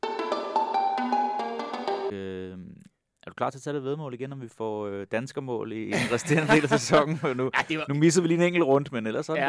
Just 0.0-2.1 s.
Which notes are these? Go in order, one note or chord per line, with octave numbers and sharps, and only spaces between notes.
A4
E4
D5
A5
G5
B3
G#5
A#3
D4
B3
G3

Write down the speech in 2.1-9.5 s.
Øh, er du klar til at tage det vedmål igen, om vi får øh, danskermål i, den resterende del af sæsonen? Nu, ja, det var... nu misser vi lige en enkelt rundt, men ellers er ja.